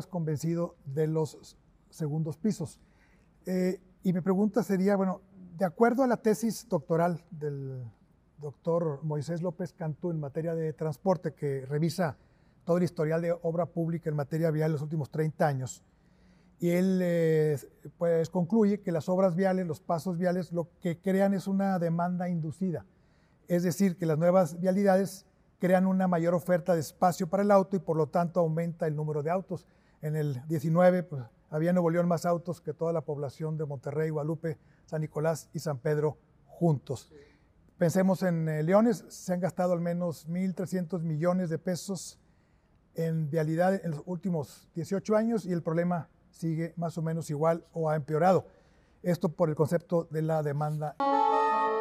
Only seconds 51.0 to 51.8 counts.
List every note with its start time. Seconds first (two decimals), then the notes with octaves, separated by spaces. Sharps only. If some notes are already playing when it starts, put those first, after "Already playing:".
Already playing: C#4
51.12 A4
51.32 D#5
51.52 A3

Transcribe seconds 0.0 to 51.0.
convencido de los segundos pisos. Eh, y mi pregunta sería, bueno, de acuerdo a la tesis doctoral del doctor Moisés López Cantú en materia de transporte, que revisa todo el historial de obra pública en materia vial en los últimos 30 años, y él eh, pues concluye que las obras viales, los pasos viales, lo que crean es una demanda inducida es decir, que las nuevas vialidades crean una mayor oferta de espacio para el auto y por lo tanto aumenta el número de autos. En el 19 pues, había en Nuevo León más autos que toda la población de Monterrey, Guadalupe, San Nicolás y San Pedro juntos. Pensemos en eh, Leones, se han gastado al menos 1.300 millones de pesos en vialidad en los últimos 18 años y el problema sigue más o menos igual o ha empeorado. Esto por el concepto de la demanda